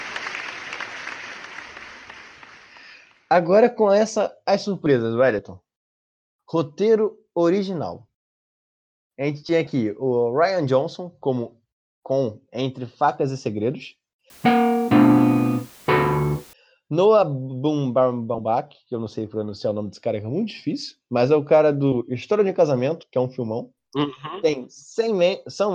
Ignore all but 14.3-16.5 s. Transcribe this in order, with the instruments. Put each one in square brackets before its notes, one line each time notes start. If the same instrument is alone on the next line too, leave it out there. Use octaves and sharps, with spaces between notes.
[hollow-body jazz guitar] A#3 A#4 F#5
B2 A3 B3 C4 D4 F4
D2 F4 F#4 A4 B4 B5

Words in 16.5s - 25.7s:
Noah Baumbach, que eu não sei pronunciar o nome desse cara, que é muito difícil, mas é o cara do História de Casamento, que é um filmão. Uhum. Tem Sam